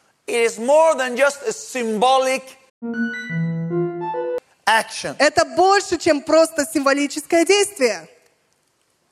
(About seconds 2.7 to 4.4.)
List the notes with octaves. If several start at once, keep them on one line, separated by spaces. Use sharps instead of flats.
A#3
F#6
B6
E3
F4
A5
B4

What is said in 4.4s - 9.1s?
action. Это больше, чем просто символическое действие.